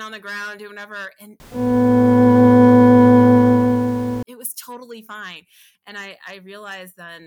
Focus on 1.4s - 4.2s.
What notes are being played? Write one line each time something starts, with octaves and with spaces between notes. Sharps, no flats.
A2 B3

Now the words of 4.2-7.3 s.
it was totally fine. And I I realized